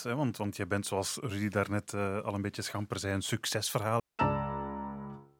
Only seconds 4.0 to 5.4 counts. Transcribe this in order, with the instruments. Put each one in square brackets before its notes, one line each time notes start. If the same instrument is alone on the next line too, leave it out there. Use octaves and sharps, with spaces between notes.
[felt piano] C#2 D5 A5 A#5 E6 E7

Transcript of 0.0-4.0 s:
Hè? Want, want jij bent, zoals Rudy daarnet uh, al een beetje schamper zei, een succesverhaal,